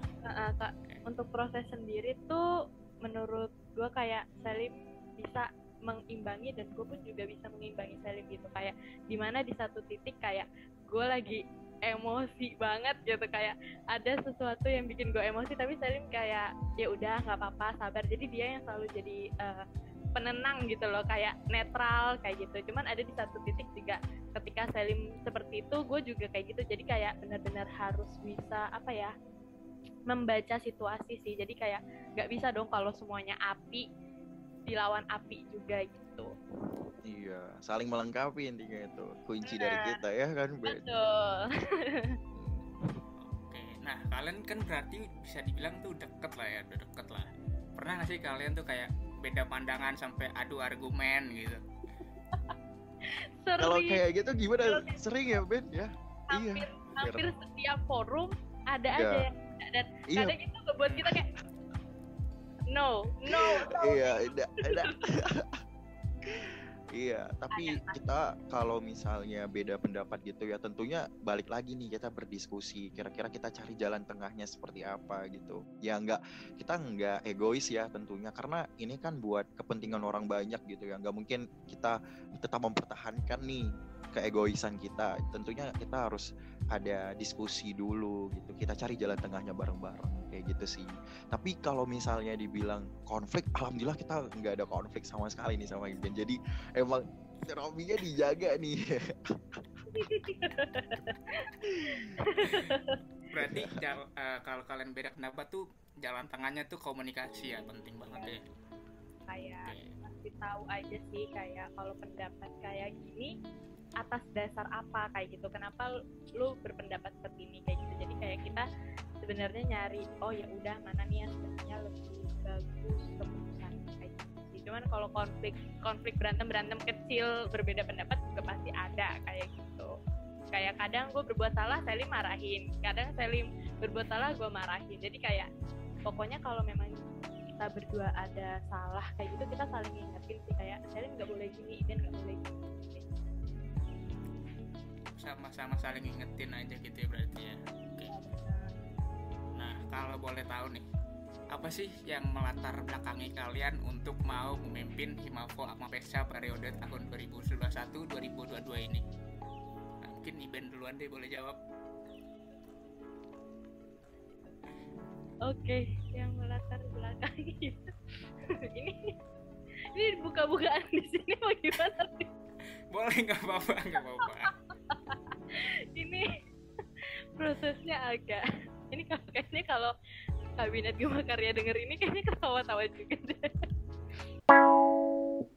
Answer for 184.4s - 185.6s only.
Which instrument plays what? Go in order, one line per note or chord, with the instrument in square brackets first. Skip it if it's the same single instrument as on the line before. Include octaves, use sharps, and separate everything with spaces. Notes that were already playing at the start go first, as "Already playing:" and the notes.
[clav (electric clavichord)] C#4 E4